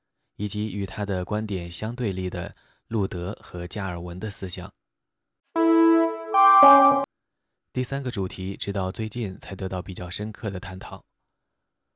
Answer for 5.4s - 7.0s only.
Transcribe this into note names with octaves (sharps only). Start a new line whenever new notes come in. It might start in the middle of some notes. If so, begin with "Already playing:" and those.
E4 A4
F5 G5 C6 D6
C#4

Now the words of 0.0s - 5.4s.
以及与他的观点相对立的路德和加尔文的思想。